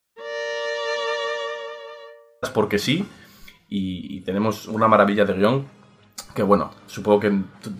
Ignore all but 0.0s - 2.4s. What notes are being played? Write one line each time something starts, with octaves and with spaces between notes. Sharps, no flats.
A#4 D5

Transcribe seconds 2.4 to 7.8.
es porque sí, y, y tenemos una maravilla de guion que bueno, supongo que